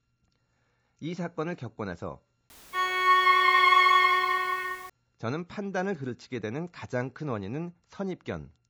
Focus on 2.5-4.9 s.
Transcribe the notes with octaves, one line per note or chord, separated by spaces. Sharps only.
F#4 C#6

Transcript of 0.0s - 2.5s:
이 사건을 겪고 나서